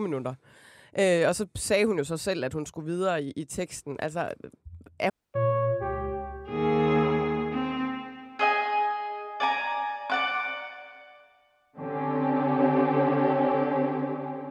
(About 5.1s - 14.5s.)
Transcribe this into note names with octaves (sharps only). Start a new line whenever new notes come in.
A#2 C#5
C#2 G4
D#2 G#4
C4
G#4 D#5 G#5
D5 G#5 A#5
D5 F#5 D6
D3 C4 C#4 G4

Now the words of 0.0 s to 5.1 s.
minutter. Øh, og så sagde hun jo så selv, at hun skulle videre i, i teksten. Altså, er